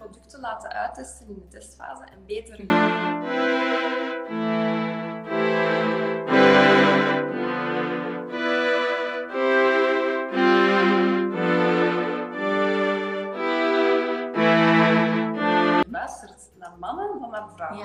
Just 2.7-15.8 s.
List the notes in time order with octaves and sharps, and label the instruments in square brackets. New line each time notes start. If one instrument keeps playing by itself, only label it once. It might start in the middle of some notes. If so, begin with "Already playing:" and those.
Already playing: [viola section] F3 A3 D4
C4 E4 B4
E3 A3 E4
E3 A3 E4 G4 C5
D3 G3 C4 E4 B4
D3 F3 B3
B3 E4 B4 D5
C4 E4 G4 C5
G3 C4 F4
F3 B3 D4 A4
G3 D4 A4 D5
B3 E4 G4
E3 A3 E4
F3 A3 D4